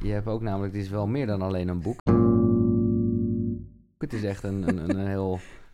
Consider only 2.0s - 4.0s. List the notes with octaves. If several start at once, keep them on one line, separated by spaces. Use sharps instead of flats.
G#1 F#2 A#2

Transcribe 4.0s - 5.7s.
Het is echt een, een, een heel,